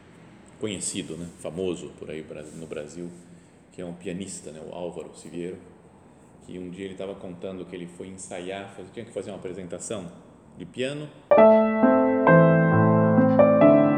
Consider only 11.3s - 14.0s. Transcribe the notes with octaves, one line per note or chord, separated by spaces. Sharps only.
D5
A3 E5
C4
E3 C5
A2
C4
D5
D3 E5